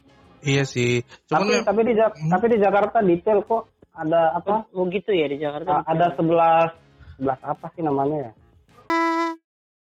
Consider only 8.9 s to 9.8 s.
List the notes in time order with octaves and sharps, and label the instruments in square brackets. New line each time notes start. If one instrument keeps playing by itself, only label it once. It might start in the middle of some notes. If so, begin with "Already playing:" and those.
Already playing: [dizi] E4